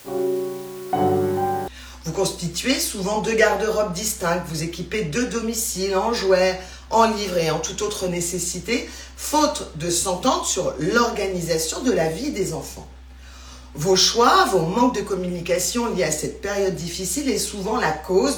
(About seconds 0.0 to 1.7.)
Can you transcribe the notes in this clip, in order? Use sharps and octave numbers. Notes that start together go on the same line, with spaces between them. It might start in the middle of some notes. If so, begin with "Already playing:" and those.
C#3 G3 C#4 F#4
G2 D3 F#3 C#4 F#5
G5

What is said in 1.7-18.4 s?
Vous constituez souvent deux garde-robes distincts, vous équipez deux domiciles en jouets, en livres et en toute autre nécessité, faute de s'entendre sur l'organisation de la vie des enfants. Vos choix, vos manques de communication liés à cette période difficile est souvent la cause